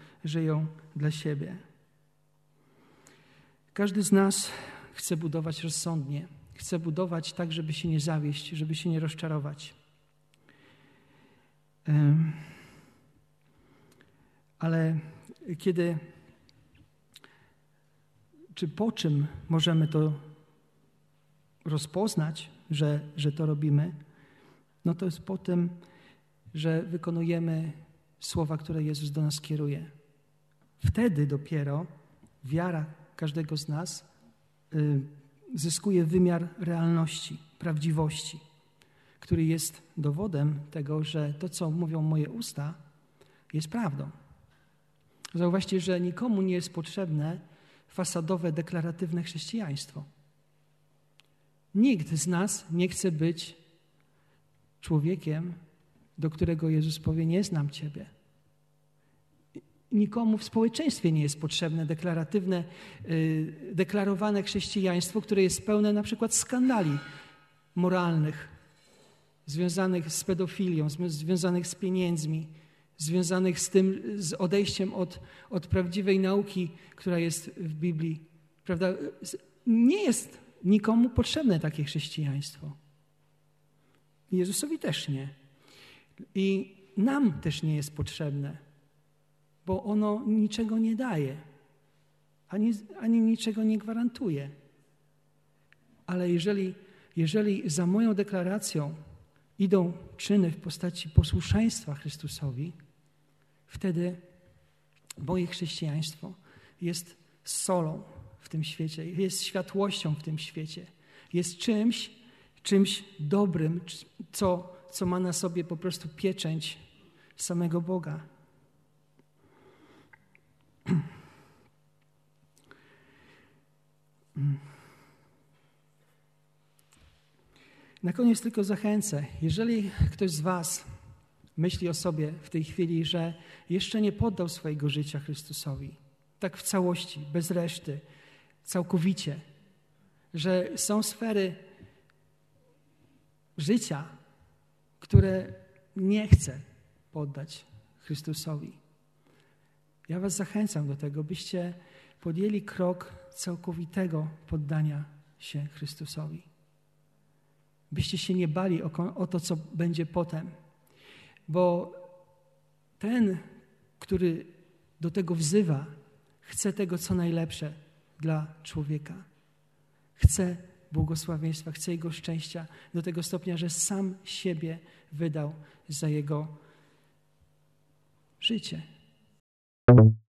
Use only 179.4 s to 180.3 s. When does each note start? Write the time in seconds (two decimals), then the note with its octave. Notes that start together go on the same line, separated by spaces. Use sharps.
179.88 B2
179.98 A2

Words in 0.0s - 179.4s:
żyją dla siebie. Każdy z nas chce budować rozsądnie, chce budować tak, żeby się nie zawieść, żeby się nie rozczarować. Ale kiedy, czy po czym możemy to rozpoznać, że, że to robimy, No to jest po tym, że wykonujemy słowa, które Jezus do nas kieruje. Wtedy dopiero wiara każdego z nas y, zyskuje wymiar realności, prawdziwości, który jest dowodem tego, że to, co mówią moje usta, jest prawdą. Zauważcie, że nikomu nie jest potrzebne fasadowe, deklaratywne chrześcijaństwo. Nikt z nas nie chce być człowiekiem, do którego Jezus powie: Nie znam Ciebie. Nikomu w społeczeństwie nie jest potrzebne deklaratywne, yy, deklarowane chrześcijaństwo, które jest pełne na przykład skandali moralnych, związanych z pedofilią, związanych z pieniędzmi, związanych z tym, z odejściem od, od prawdziwej nauki, która jest w Biblii. Prawda? Nie jest nikomu potrzebne takie chrześcijaństwo. Jezusowi też nie. I nam też nie jest potrzebne, bo ono niczego nie daje, ani, ani niczego nie gwarantuje. Ale jeżeli, jeżeli za moją deklaracją idą czyny w postaci posłuszeństwa Chrystusowi, wtedy moje chrześcijaństwo jest solą w tym świecie, jest światłością w tym świecie, jest czymś, czymś dobrym, co, co ma na sobie po prostu pieczęć samego Boga. Na koniec tylko zachęcę, jeżeli ktoś z Was myśli o sobie w tej chwili, że jeszcze nie poddał swojego życia Chrystusowi, tak w całości, bez reszty, całkowicie, że są sfery życia, które nie chce poddać Chrystusowi. Ja Was zachęcam do tego, byście podjęli krok całkowitego poddania się Chrystusowi. Byście się nie bali o, o to, co będzie potem, bo ten, który do tego wzywa, chce tego, co najlepsze dla człowieka. Chce błogosławieństwa, chce Jego szczęścia do tego stopnia, że sam siebie wydał za Jego życie